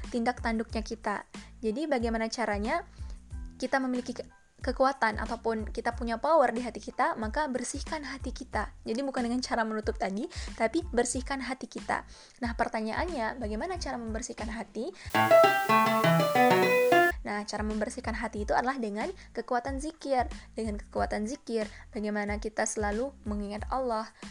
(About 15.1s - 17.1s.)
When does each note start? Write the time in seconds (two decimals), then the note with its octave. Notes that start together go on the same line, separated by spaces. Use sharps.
15.14 A2
15.31 E5
15.43 G4
15.69 A3
15.86 A3
16.04 E3
16.20 D5
16.35 B3
16.50 F#3
16.62 B4
16.92 F4